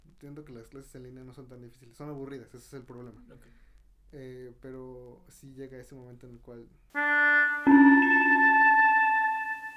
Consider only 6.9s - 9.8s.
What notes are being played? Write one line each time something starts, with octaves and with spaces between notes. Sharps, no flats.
D4
C#4 D4 A5
A6 E7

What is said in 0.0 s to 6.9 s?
siento que las clases en línea no son tan difíciles, son aburridas, ese es el problema. Eh, pero sí llega ese momento en el cual